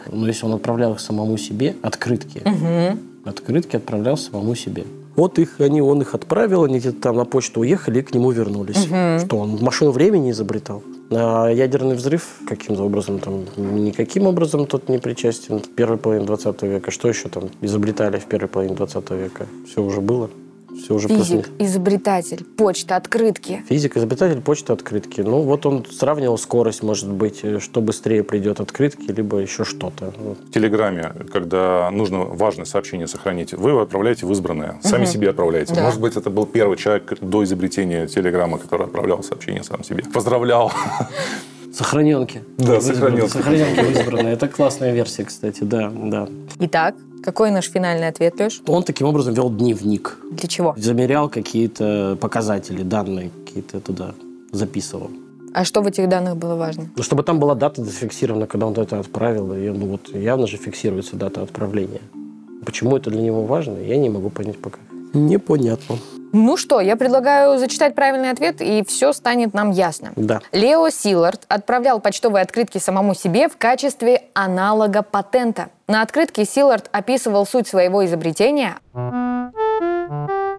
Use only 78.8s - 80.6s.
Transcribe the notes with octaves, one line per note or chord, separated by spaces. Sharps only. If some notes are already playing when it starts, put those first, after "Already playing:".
B2
B3
A4
F4
D3
G4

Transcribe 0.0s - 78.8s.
Но если он отправлял их самому себе, открытки, открытки отправлял самому себе. Вот их, они, он их отправил, они где-то там на почту уехали и к нему вернулись. Что, он машину времени изобретал? А ядерный взрыв каким-то образом там, никаким образом тот не причастен. Первой половине 20 века. Что еще там изобретали в первой половине 20 века? Все уже было. Все уже после Физик, изобретатель, почта, открытки. Физик, изобретатель почты открытки. Ну, вот он сравнивал скорость, может быть, э, что быстрее придет открытки, либо еще что-то. В Телеграме, когда нужно важное сообщение сохранить, вы его отправляете в избранное. Сами себе отправляете. Да. Может быть, это был первый человек до изобретения Телеграма, который отправлял сообщение сам себе. Поздравлял. Сохраненки. Да, сохраненки. Сохраненки избранные. Это классная версия, кстати, да, да. Итак, какой наш финальный ответ, Леш? Он таким образом вел дневник. Для чего? Замерял какие-то показатели, данные какие-то туда записывал. А что в этих данных было важно? Ну, чтобы там была дата зафиксирована, когда он это отправил. И, ну, вот явно же фиксируется дата отправления. Почему это для него важно, я не могу понять пока. Непонятно. Ну что, я предлагаю зачитать правильный ответ, и все станет нам ясно. Да. Лео Силард отправлял почтовые открытки самому себе в качестве аналога патента. На открытке Силард описывал суть своего изобретения,